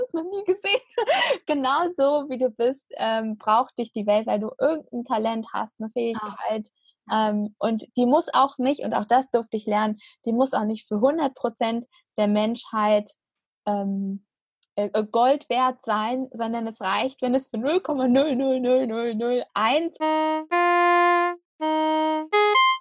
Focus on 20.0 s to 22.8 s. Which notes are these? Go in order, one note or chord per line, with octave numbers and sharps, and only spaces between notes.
D#4
F4
D#4
G#4
C6